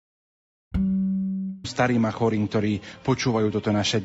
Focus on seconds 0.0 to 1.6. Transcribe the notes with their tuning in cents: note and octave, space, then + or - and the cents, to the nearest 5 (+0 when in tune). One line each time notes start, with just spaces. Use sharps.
G3 -40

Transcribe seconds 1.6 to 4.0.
starým a chorým, ktorí počúvajú toto naše